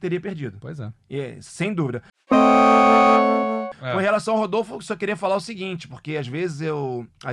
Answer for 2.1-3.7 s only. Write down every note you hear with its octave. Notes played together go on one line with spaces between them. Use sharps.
A3 C4 C5 C#5 D#5 F#5 G5 D#6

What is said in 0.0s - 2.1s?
teria perdido. Pois é. É, sem dúvida.